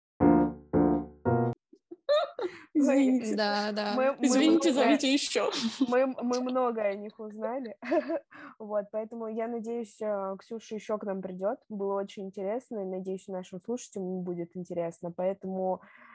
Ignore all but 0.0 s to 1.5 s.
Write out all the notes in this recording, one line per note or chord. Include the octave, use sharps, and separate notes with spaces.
D2 D3 F3 A#3
D2 D3 F3 A#3
B2 A#3 F4 A#4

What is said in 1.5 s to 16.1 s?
Извините. Да, да. Мы, Извините, мы зовите еще. Мы, мы много о них узнали. Вот, поэтому я надеюсь, э, Ксюша еще к нам придет. Было очень интересно, и надеюсь, нашим слушателям будет интересно. Поэтому